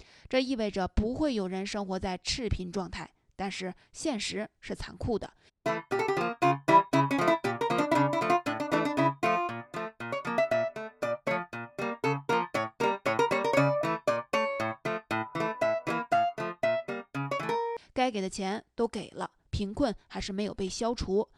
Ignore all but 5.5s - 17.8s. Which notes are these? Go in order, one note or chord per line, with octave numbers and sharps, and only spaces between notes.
E3 A3 E4
A#2 G4
A4
G4
F3 A#3
C#3 F4
E3 G3 E4
C#3 E4
C#4
F3 A3
E4
A#2 G4
A#4
F3 A#3
D4
E4
C#3 D4
E4
F3 A3
F4
A2 D4
D4
E3 A3 D4
D4
C#3 E4
F3 A3 F4
A#2
F3 A3
A#2
C#5
F3 A#3
E5
A#2 E5
A3
A#2 D5
F3 A3 C#5
A#2
G3 A#3
C#3 A4
F3 A#3 A#4
A2 C#5
G3 A#3 A#4
A2 C#5
A#4
G3 A#3 C#5
A#4
C#5
C#3 D5
E3 A3
A#2 D5
A3 C#5
A2
F3 A3
A2
E3
A3
A2 E5
E3 G3 A#3
A2 F5
F3 A3
A#2 E5
G3 A#3
C#3
C#5
E3 A3
A#4